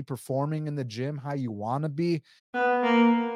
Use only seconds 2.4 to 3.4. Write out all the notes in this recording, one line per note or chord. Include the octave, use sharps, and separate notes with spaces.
B3
A#3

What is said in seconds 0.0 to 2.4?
performing in the gym how you want to be,